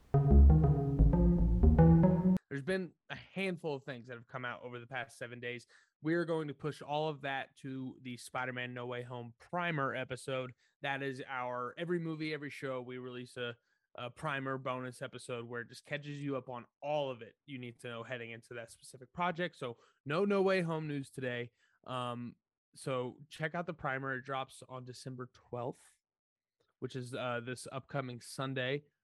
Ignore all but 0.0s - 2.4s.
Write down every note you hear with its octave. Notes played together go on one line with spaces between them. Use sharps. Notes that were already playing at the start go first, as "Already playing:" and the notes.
C#3
C#2
D#3
C#3
A1
F3
A1
D#2
E3
F#3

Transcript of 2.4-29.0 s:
There's been a handful of things that have come out over the past seven days. We are going to push all of that to the Spider-Man No Way Home primer episode. That is our every movie, every show we release a a primer bonus episode where it just catches you up on all of it you need to know heading into that specific project. So no no way home news today. Um, so check out the primer. It drops on December 12th, which is uh, this upcoming Sunday.